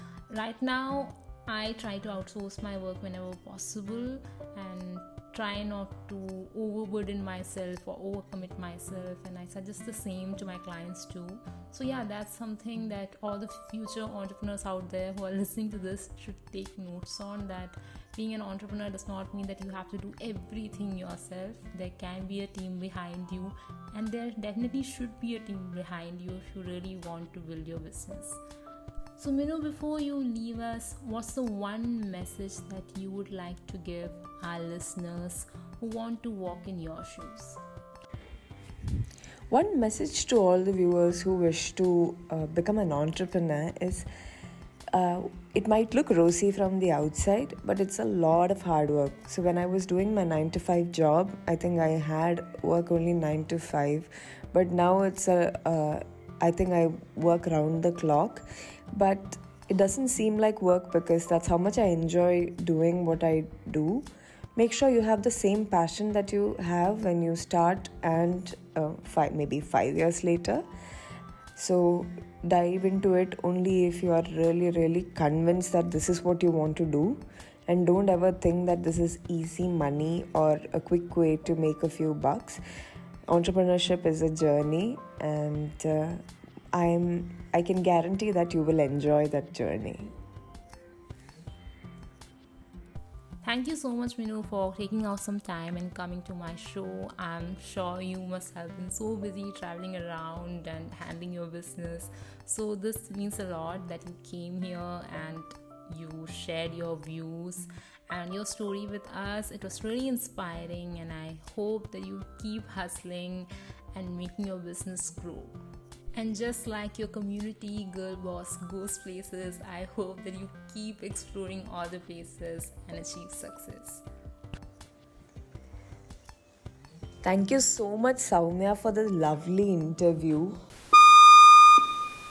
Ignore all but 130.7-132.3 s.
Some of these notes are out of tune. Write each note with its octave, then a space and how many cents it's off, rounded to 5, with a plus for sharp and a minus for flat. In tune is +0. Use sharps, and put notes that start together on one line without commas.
D#6 -35